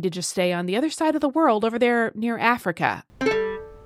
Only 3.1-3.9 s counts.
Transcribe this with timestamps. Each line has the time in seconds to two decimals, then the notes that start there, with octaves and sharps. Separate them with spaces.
3.21 C4
3.26 A4
3.31 G3